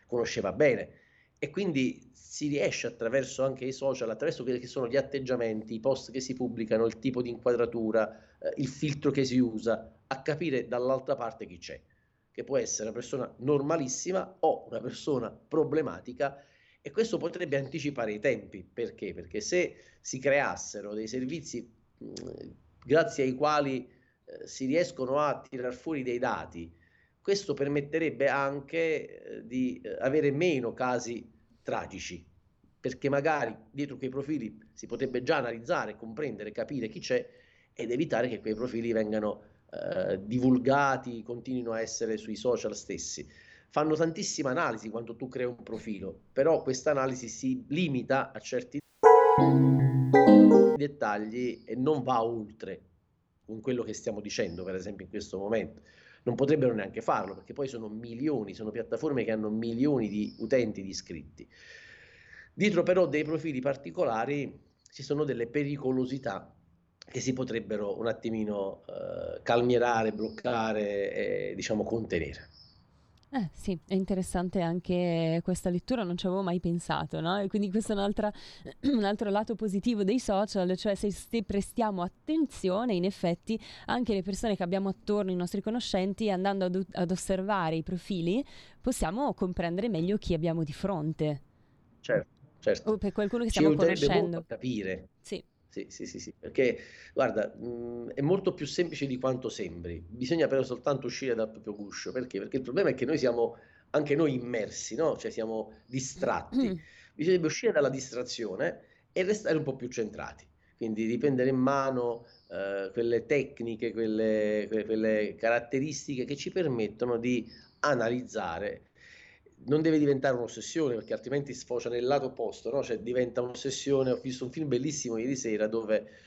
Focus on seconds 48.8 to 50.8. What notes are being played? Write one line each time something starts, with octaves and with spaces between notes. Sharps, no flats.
A4 A#4 C5 F#5 G#5 B5
C#3 C4 E4
C3
C#4 G#4 B4 G5 B6
G#3 B3 C4 D#4 C5
G4 A#4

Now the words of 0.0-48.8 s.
conosceva bene. E quindi si riesce attraverso anche i social, attraverso quelli che sono gli atteggiamenti, i post che si pubblicano, il tipo di inquadratura, eh, il filtro che si usa, a capire dall'altra parte chi c'è che può essere una persona normalissima o una persona problematica e questo potrebbe anticipare i tempi. Perché? Perché se si creassero dei servizi mh, grazie ai quali eh, si riescono a tirar fuori dei dati, questo permetterebbe anche eh, di eh, avere meno casi tragici, perché magari dietro quei profili si potrebbe già analizzare, comprendere, capire chi c'è ed evitare che quei profili vengano eh, divulgati, continuino a essere sui social stessi. Fanno tantissima analisi quando tu crei un profilo, però questa analisi si limita a certi